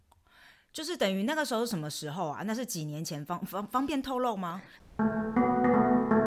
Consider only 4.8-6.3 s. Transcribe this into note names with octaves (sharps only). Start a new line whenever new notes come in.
A3
B3
B3
A3
A3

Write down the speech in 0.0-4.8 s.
就是等于那个时候是什么时候啊？那是几年前，方方方便透露吗？